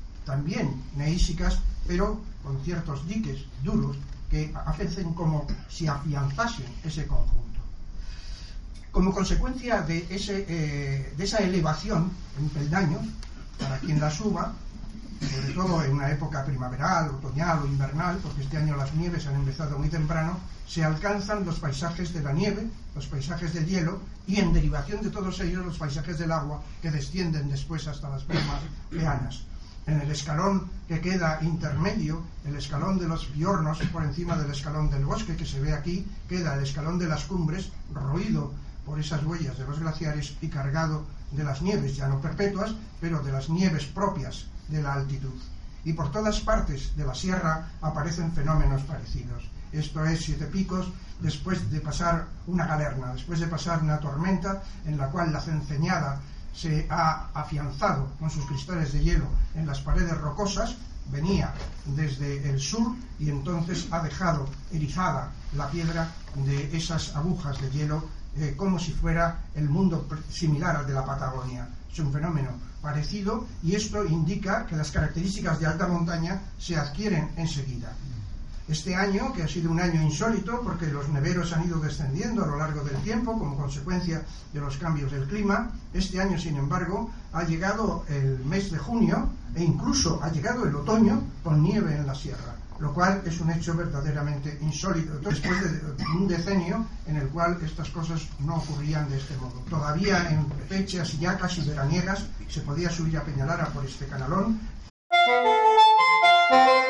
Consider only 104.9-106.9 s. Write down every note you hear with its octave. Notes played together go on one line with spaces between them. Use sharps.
F5
B3
A4
A4
A5
C6
F5
C4
C5